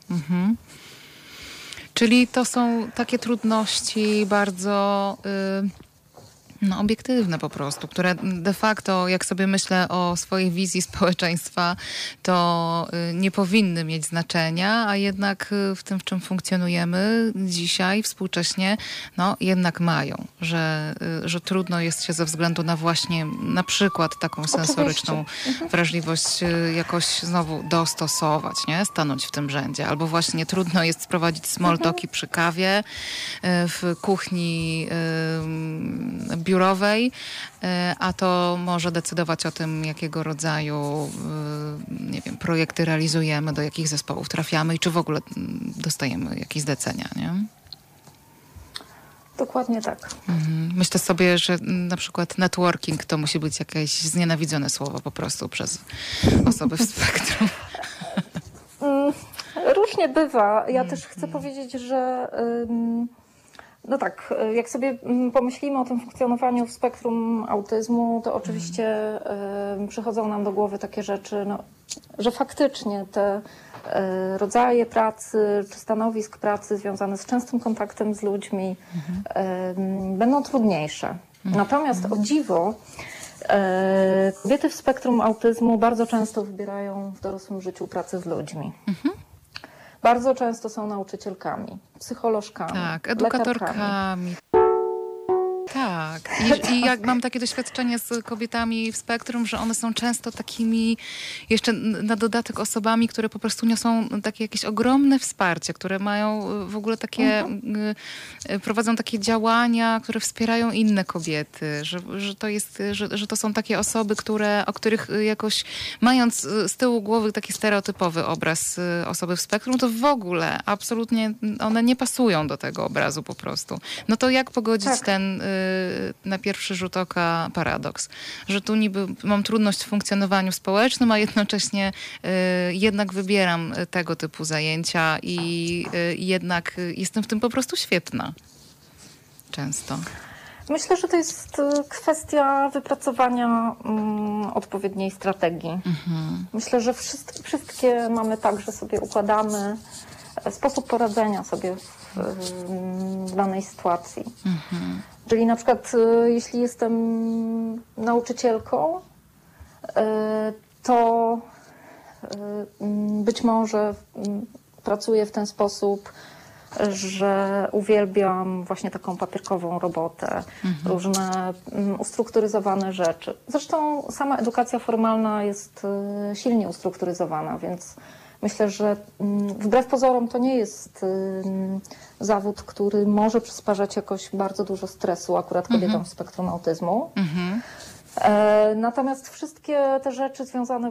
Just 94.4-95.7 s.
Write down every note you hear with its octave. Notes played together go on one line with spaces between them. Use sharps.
F#4 A4
F#4